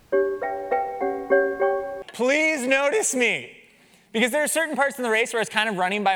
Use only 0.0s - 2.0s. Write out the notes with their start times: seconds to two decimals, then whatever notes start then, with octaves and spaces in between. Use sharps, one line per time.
0.12 D4 G4 C#5
0.42 B4 E5 G5
0.71 B4 E5 G5
1.01 C#4 G4 C#5 F#5
1.30 C#4 G4 C#5 F#5
1.60 G4 C#5 G5 C#6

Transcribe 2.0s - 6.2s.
please notice me because there are certain parts in the race where I was kind of running by